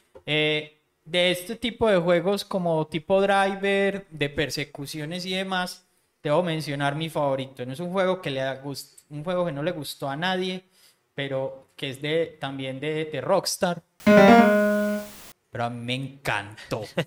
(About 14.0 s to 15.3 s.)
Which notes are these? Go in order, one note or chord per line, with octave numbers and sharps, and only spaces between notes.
G#3
G3
A#3
G#3